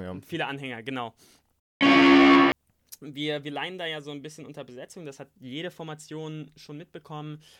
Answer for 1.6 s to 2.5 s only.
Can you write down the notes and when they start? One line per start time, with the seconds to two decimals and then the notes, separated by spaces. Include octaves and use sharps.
1.82 C#4 F4